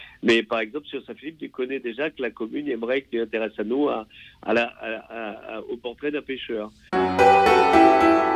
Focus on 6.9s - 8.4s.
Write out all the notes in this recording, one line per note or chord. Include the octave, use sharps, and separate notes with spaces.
F#2 F#3 F#4
G4 B4
F#4 A4
E4 G4
E4